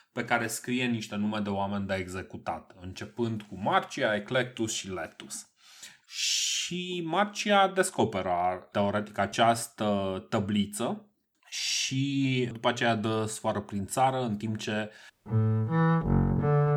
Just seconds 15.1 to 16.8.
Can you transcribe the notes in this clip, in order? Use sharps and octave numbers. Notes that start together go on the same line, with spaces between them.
A2
E3
F#1
D3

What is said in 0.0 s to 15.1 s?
pe care scrie niște nume de oameni de executat, începând cu Marcia, Eclectus și Letus și Marcia descoperă teoretic această tabliță și după aceea dă sfoară prin țară în timp ce